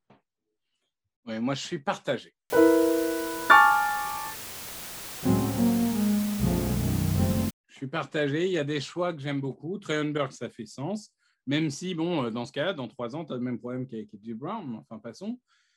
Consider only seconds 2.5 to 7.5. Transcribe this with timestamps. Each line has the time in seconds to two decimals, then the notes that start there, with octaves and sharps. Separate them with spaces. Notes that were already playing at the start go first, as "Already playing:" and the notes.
2.52 E4 A#4 B4
3.50 G#5 A5 C#6 D6 F6 A6
5.22 C#2 A2 F#3 G#3 C4 C#4
5.55 F#3 A#3
5.90 G#3
6.41 F#1 B1 C#3 F3 G#3 A3
6.74 G#1 F#2 D#3
7.14 F#1 F2 G3 A3 C4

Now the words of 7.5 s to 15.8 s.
Je suis partagé. Il y a des choix que j'aime beaucoup. Trey Burst, ça fait sens. Même si, bon, euh, dans ce cas-là, dans trois ans, tu as le même problème qu'avec Edgy Brown, enfin, passons.